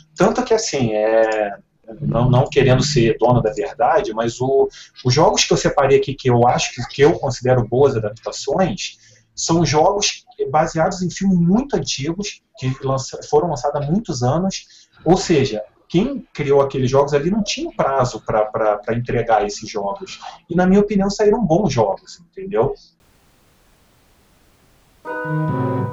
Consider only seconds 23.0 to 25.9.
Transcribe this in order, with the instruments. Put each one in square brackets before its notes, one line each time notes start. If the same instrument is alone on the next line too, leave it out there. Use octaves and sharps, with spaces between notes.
[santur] D#4 B4 A#5
[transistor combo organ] D#3
A2 C3 F#3